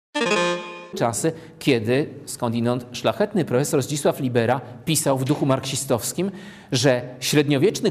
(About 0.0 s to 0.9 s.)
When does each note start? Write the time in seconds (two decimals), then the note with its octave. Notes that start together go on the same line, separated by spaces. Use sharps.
0.15 D4
0.20 A#3
0.26 F3
0.31 G#3
0.36 F3